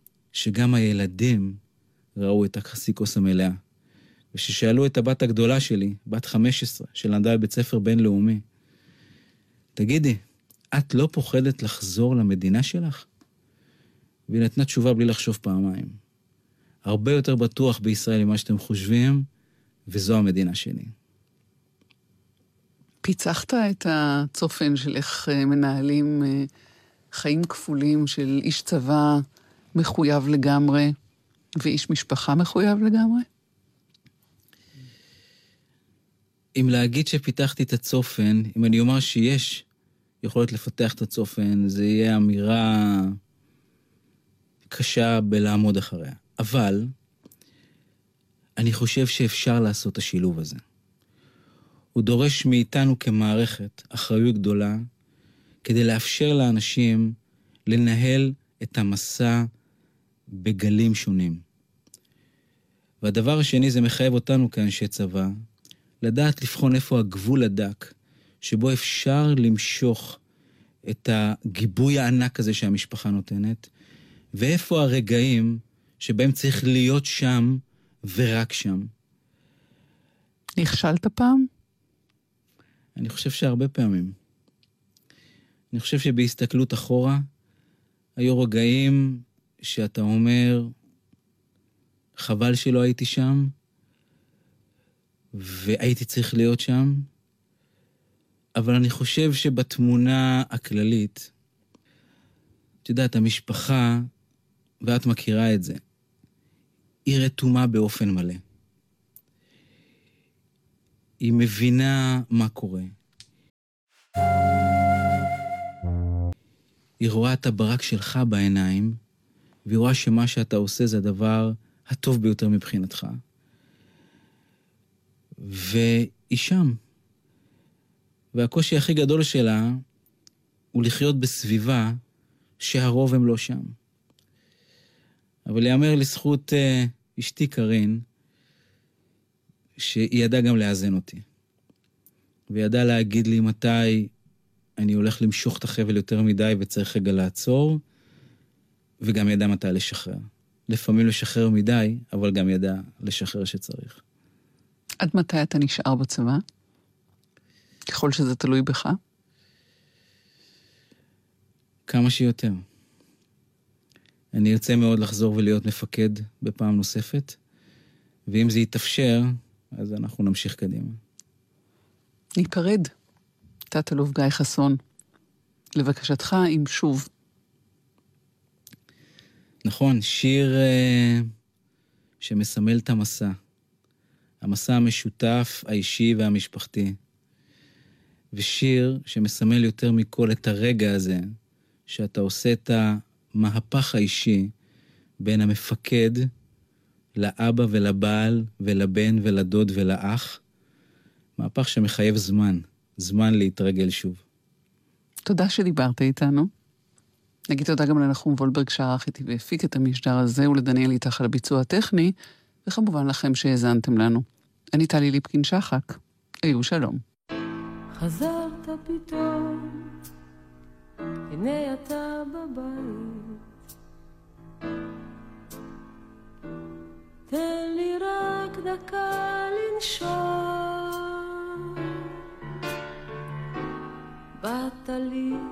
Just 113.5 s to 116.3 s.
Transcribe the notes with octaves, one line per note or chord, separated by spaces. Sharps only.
F#2 C#3 G3 F5
F2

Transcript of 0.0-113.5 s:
שגם הילדים ראו את החצי כוס המלאה. וכששאלו את הבת הגדולה שלי, בת 15, שלמדה בבית ספר בינלאומי, תגידי, את לא פוחדת לחזור למדינה שלך? והיא נתנה תשובה בלי לחשוב פעמיים. הרבה יותר בטוח בישראל ממה שאתם חושבים, וזו המדינה שלי. פיצחת את הצופן של איך אה, מנהלים אה, חיים כפולים של איש צבא מחויב לגמרי ואיש משפחה מחויב לגמרי? אם להגיד שפיתחתי את הצופן, אם אני אומר שיש יכולת לפתח את הצופן, זה יהיה אמירה קשה בלעמוד אחריה. אבל אני חושב שאפשר לעשות את השילוב הזה. הוא דורש מאיתנו כמערכת אחריות גדולה כדי לאפשר לאנשים לנהל את המסע בגלים שונים. והדבר השני, זה מחייב אותנו כאנשי צבא, לדעת לבחון איפה הגבול הדק, שבו אפשר למשוך את הגיבוי הענק הזה שהמשפחה נותנת, ואיפה הרגעים שבהם צריך להיות שם ורק שם. נכשלת פעם? אני חושב שהרבה פעמים. אני חושב שבהסתכלות אחורה, היו רגעים שאתה אומר, חבל שלא הייתי שם, והייתי צריך להיות שם, אבל אני חושב שבתמונה הכללית, את יודעת, המשפחה, ואת מכירה את זה, היא רתומה באופן מלא. היא מבינה מה קורה.